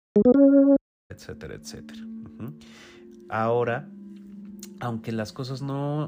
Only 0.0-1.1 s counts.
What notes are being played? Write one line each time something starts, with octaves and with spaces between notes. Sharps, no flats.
G#3
B3
C#4